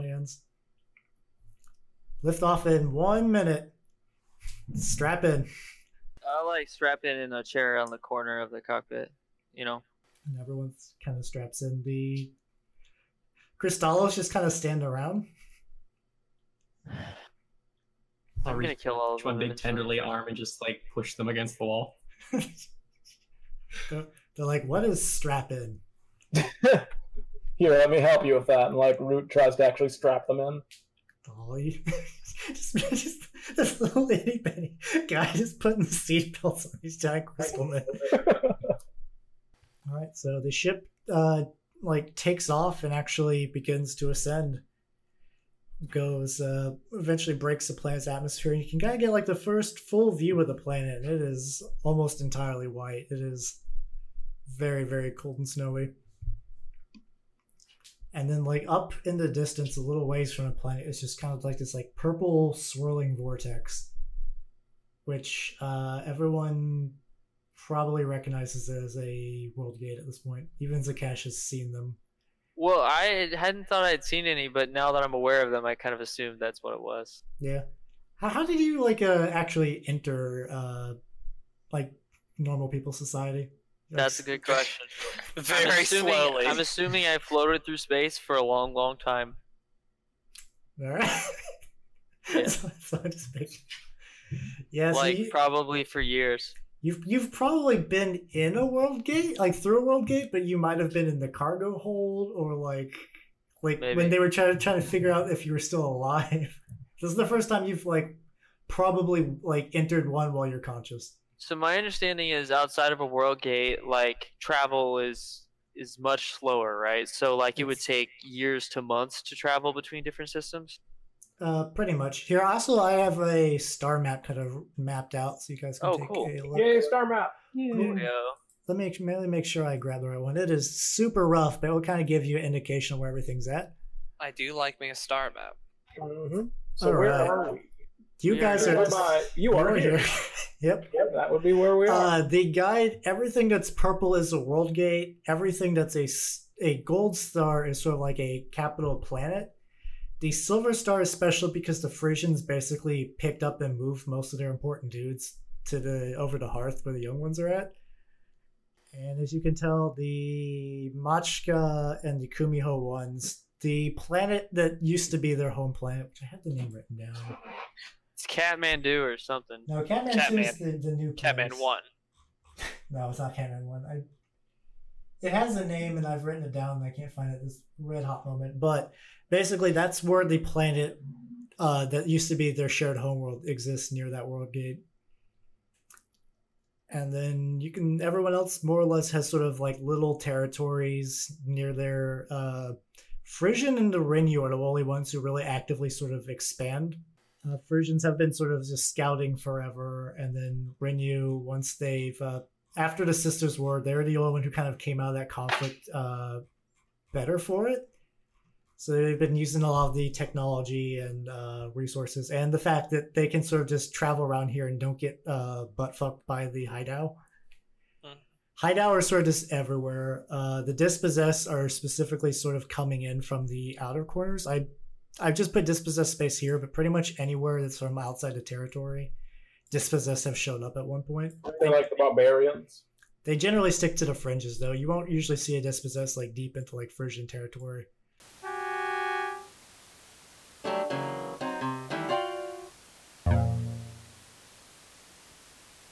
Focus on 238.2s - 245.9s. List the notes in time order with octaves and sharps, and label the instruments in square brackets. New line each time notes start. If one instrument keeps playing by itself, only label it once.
[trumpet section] F#4 G4 G#5
[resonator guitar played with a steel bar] F#3 G3 A3 D4
C#3 E3 F#3 A#3
F#3 C4 D#4
C3
D#3 E3 G3 A3 E4
F4 F#4 D5 F5 G5
[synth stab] F2 A#2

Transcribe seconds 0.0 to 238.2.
hands. Lift off in one minute. Strap in. I like strap in in a chair on the corner of the cockpit. You know, And everyone's kind of straps in. The Crystallos just kind of stand around. I'll I'm gonna kill all of them. one big eventually. tenderly arm and just like push them against the wall. They're, they're like, what is strap in? Here, let me help you with that. And like Root tries to actually strap them in. Oh, you, just, just this little itty bitty guy just putting the seatbelts on these giant crystal men. All right, so the ship uh, like takes off and actually begins to ascend. Goes uh, eventually breaks the planet's atmosphere. You can kind of get like the first full view of the planet. It is almost entirely white. It is very very cold and snowy. And then like up in the distance, a little ways from the planet, it's just kind of like this like purple swirling vortex, which uh, everyone probably recognizes it as a world gate at this point. Even Zakash has seen them. Well, I hadn't thought I'd seen any, but now that I'm aware of them, I kind of assumed that's what it was. Yeah. How, how did you like uh, actually enter uh, like normal people society? Like, That's a good question. I'm Very assuming, slowly. I'm assuming I floated through space for a long, long time. All right. Yeah. so, so I just make. Yeah, so like you, probably for years. You've you've probably been in a world gate, like through a world gate, but you might have been in the cargo hold or like like Maybe. when they were trying to trying to figure out if you were still alive. this is the first time you've like probably like entered one while you're conscious. So my understanding is outside of a world gate, like travel is is much slower, right? So like it would take years to months to travel between different systems. Uh, pretty much. Here, also, I have a star map kind of mapped out, so you guys can Oh, take cool. a look. Yay, star map! Cool. Yeah. Let me mainly make sure I grab the right one. It is super rough, but it will kind of give you an indication of where everything's at. I do like me a star map. Mm-hmm. So All where right. are we? You Yeah, guys are. Where? You are you're here. yep. Yep, that would be where we are. Uh, the guide, everything that's purple is a world gate. Everything that's a a gold star is sort of like a capital planet. The silver star is special because the Frisians basically picked up and moved most of their important dudes to the over to Hearth where the young ones are at. And as you can tell, the Machka and the Kumiho ones, the planet that used to be their home planet, which I have the name written down. It's Kathmandu or something. No, Catman Catman. is the, the new Catman place. 1. No, it's not Canon one. I. It has a name, and I've written it down, and I can't find it this red hot moment. But basically, that's where the planet uh, that used to be their shared homeworld exists near that world gate. And then you can. Everyone else more or less has sort of like little territories near their. Uh, Frisian and the Rinyu are the only ones who really actively sort of expand. Uh, Frisians have been sort of just scouting forever, and then Rinyu, once they've uh, after the Sisters' War, they're the only one who kind of came out of that conflict uh, better for it. So they've been using a lot of the technology and uh, resources, and the fact that they can sort of just travel around here and don't get uh, butt fucked by the Haidao. Hmm. Haidao are sort of just everywhere. Uh, the dispossessed are specifically sort of coming in from the outer corners. I I've just put dispossessed space here, but pretty much anywhere that's from outside the territory, dispossessed have shown up at one point. They're like the barbarians. They generally stick to the fringes, though. You won't usually see a dispossessed like deep into like Frisian territory.